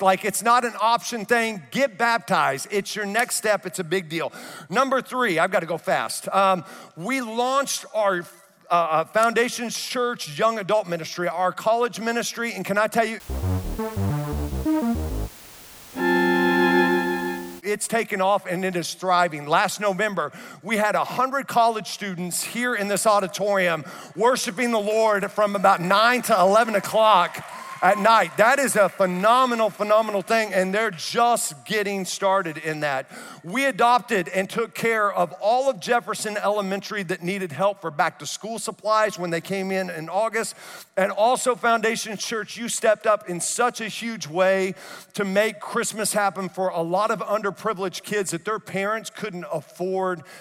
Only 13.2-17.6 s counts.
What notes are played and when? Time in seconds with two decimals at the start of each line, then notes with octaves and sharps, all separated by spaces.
13.29 C2
13.43 F#2
13.64 D#1
13.78 A3
13.96 G2
14.10 D3
14.32 D2
14.52 C2
14.66 D#4
14.82 A#3
14.95 D#2
15.10 G#1
15.97 F#3 C4 F4 G#5 A5